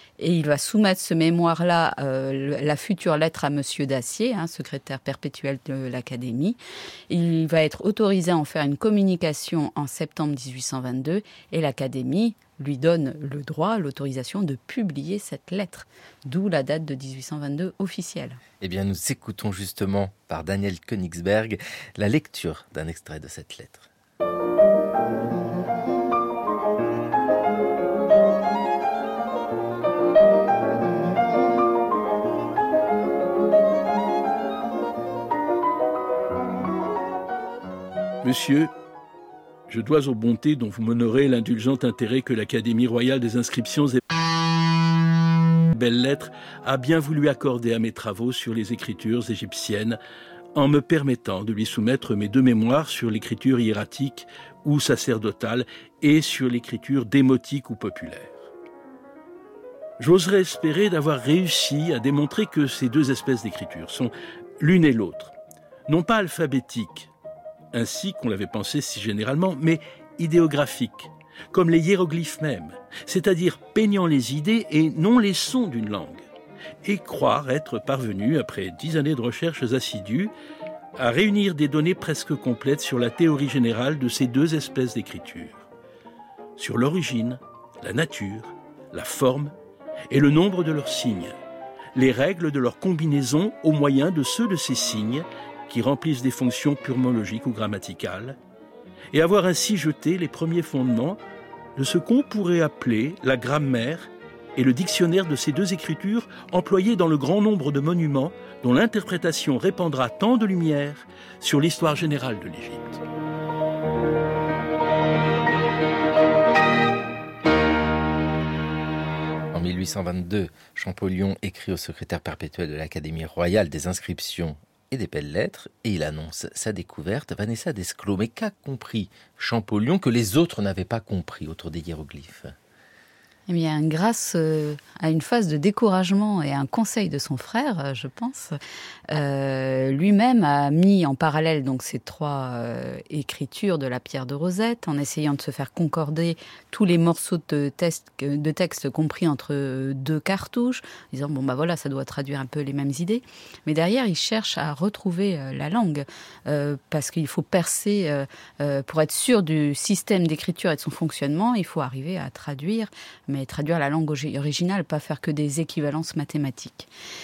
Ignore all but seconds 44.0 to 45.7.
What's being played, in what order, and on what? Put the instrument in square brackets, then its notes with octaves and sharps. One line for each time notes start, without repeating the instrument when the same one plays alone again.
[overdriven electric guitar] E3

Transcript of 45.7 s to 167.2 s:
belles-lettres a bien voulu accorder à mes travaux sur les écritures égyptiennes en me permettant de lui soumettre mes deux mémoires sur l'écriture hiératique ou sacerdotale et sur l'écriture démotique ou populaire. J'oserais espérer d'avoir réussi à démontrer que ces deux espèces d'écriture sont l'une et l'autre, non pas alphabétiques, ainsi qu'on l'avait pensé si généralement, mais idéographiques, comme les hiéroglyphes mêmes, c'est-à-dire peignant les idées et non les sons d'une langue, et croire être parvenu, après dix années de recherches assidues, à réunir des données presque complètes sur la théorie générale de ces deux espèces d'écriture, sur l'origine, la nature, la forme et le nombre de leurs signes, les règles de leur combinaison au moyen de ceux de ces signes qui remplissent des fonctions purement logiques ou grammaticales, et avoir ainsi jeté les premiers fondements de ce qu'on pourrait appeler la grammaire et le dictionnaire de ces deux écritures employés dans le grand nombre de monuments dont l'interprétation répandra tant de lumière sur l'histoire générale de l'Égypte. En 1822, Champollion écrit au secrétaire perpétuel de l'Académie royale des inscriptions et des belles lettres, et il annonce sa découverte, Vanessa Desclos. Mais qu'a compris Champollion que les autres n'avaient pas compris autour des hiéroglyphes? Eh bien, grâce euh, à une phase de découragement et à un conseil de son frère, euh, je pense, euh, lui-même a mis en parallèle donc ces trois écritures de la pierre de Rosette, en essayant de se faire concorder tous les morceaux de, texte, compris entre deux cartouches, en disant bon bah voilà, ça doit traduire un peu les mêmes idées. Mais derrière, il cherche à retrouver la langue parce qu'il faut percer pour être sûr du système d'écriture et de son fonctionnement. Il faut arriver à traduire. Traduire la langue originale, pas faire que des équivalences mathématiques.